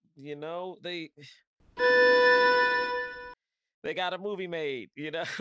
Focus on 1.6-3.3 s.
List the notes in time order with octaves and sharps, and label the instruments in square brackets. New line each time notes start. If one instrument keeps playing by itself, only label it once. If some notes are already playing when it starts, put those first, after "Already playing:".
[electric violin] B4 A6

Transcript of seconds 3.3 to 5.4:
they got a movie made. You know,